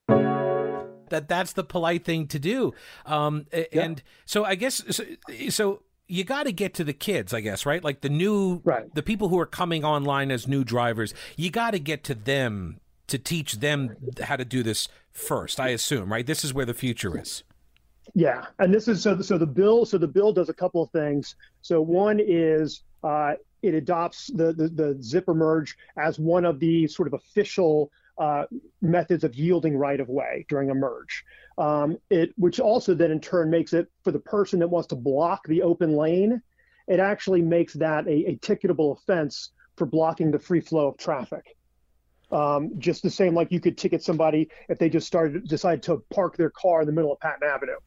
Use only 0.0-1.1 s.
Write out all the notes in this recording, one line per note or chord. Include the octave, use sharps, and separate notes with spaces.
C#3 A3 F#4 C#5